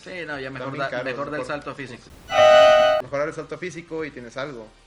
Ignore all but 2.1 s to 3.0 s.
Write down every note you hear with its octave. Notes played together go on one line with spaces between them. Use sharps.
D#5 E5 F#5 G5 F#6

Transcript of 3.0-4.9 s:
Mejor dar el salto físico y tienes algo.